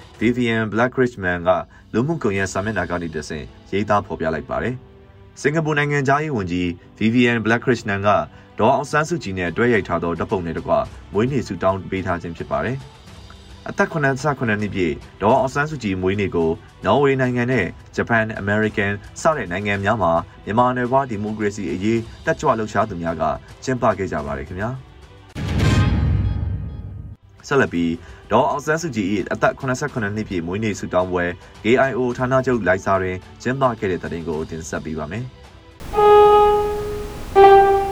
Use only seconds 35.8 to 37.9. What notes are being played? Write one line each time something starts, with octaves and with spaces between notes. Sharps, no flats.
G#4
G4